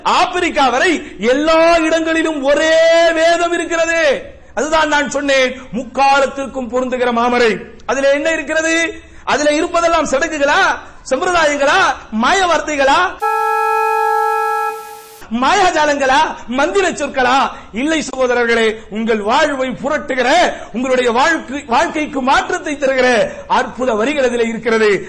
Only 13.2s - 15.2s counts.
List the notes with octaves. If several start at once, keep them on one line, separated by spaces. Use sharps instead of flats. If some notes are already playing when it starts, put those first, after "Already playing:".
A4 G#5